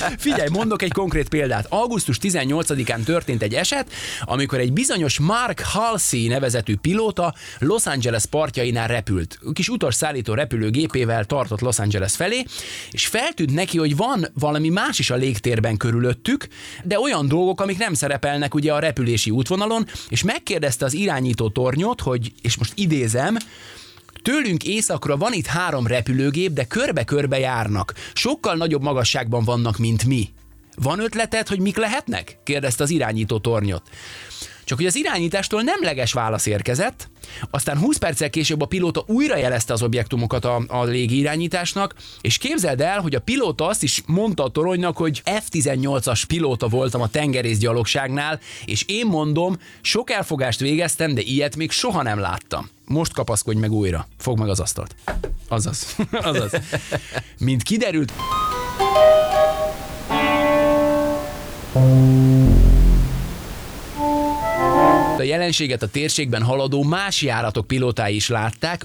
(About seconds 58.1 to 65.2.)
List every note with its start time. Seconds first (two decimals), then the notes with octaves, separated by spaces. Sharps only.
58.19 C6
58.31 D#6
58.51 B4
58.79 G4 A5 C6
58.95 D#5 F#5
59.31 G4 C#5 D#5
60.09 D3 A3 C#4
61.75 C3
62.46 F1
63.95 D4
64.42 E5
64.56 C3 C4 F4
64.71 D#3 C#4 D4 F4
65.00 D#3